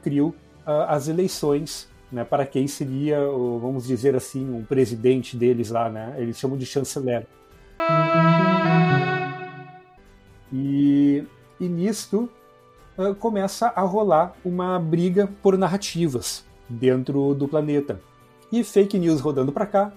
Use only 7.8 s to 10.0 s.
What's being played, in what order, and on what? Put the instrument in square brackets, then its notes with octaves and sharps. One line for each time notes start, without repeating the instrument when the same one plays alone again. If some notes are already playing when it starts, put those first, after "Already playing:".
Already playing: [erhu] E4
[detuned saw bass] D#3
E3
F#3
[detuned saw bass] E3 [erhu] F#4
[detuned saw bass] C#3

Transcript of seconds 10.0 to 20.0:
E, e nisto uh, começa a rolar uma briga por narrativas dentro do planeta. E fake news rodando para cá,